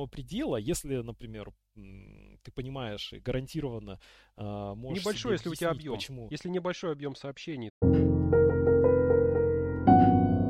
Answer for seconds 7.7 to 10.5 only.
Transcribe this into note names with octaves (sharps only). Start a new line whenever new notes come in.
F1 F2 D#3 A#4
A#4
A#4
A#4
B4
A#4
A#4
G#1 F#2 F3 B3 F#5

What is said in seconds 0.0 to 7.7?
предела, если, например, ты понимаешь гарантированно э, можешь Небольшой, если у тебя объем. Почему. Если небольшой объем сообщений,